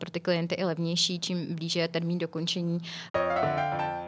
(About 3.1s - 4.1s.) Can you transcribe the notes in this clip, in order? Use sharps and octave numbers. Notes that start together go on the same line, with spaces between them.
F2 C#5 D#5
F5
E5 F#5
D3
F5 G5
F2
G5 A5